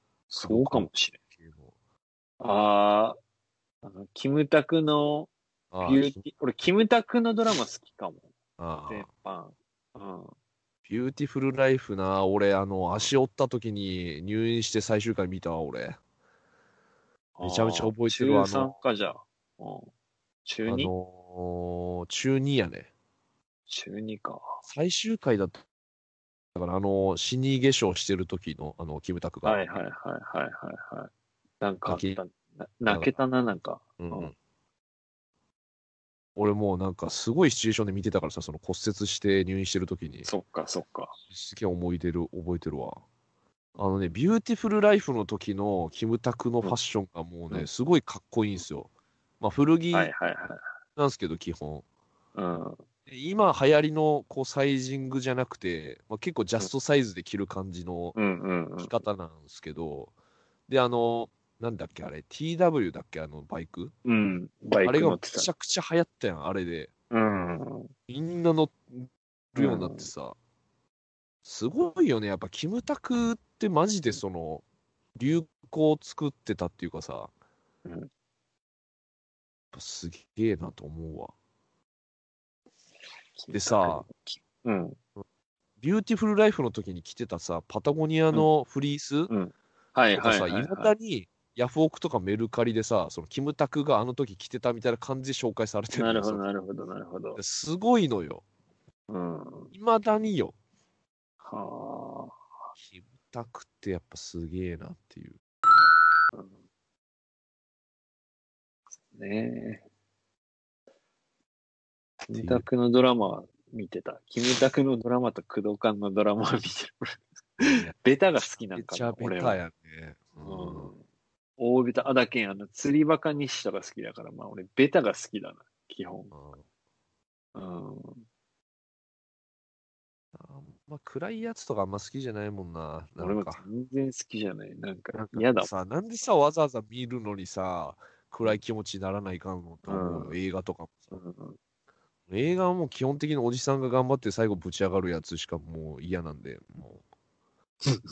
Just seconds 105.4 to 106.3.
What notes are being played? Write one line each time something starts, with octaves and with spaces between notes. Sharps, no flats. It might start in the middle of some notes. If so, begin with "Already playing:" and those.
E6
F6
F#6
G6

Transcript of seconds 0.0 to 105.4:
そうかもしれん。ああ、あの、キムタクのあビューティ、俺、キムタクのドラマ好きかも。あ全般。うん。ビューティフルライフな、俺、あの、足折った時に入院して最終回見たわ、俺。めちゃめちゃ覚えてるわあー中3かじゃあ。うん。中あ 2? のー中2やね。中2か。最終回だった。だから、あの、死に化粧してる時の、あの、キムタクが。はいはいはいはいはいはい。なんか泣きた。な泣けたな、なんか。うん。俺もうなんかすごいシチュエーションで見てたからさ、その骨折して入院してる時に。そっかそっか。すげえ思い出る、覚えてるわ。あのね、ビューティフルライフの時のキムタクのファッションがもうね、うんすごいかっこいいんですよ。まあ古着はいなはいはい。んですけど、基本。うん。で今流行りのこうサイジングじゃなくて、まあ、結構ジャストサイズで着る感じのうんうんうん着。方なんですけど、で、あの、なんだっけ、あれ、TW だっけ、あのバイク？うん。バイあれがめち。ゃくちゃ流行ったやん、あれで。うん。みんな乗るようになってさ、すごいよね。やっぱ、キムタクってマジでその、流行を作ってたっていうかさ、うんやっぱすげえなと思うわ。でさ、うん。ビューティフルライフの時に着てたさ、パタゴニアのフリースはいとかさ、はいはいいまはい。だにヤフオクとかメルカリでさ、そのキムタクがあの時着てたみたいな感じで紹介されてるなるほどなるほどなるほど。すごいのよ。うん。未だによ。はキムタクってやっぱすげえなっていう。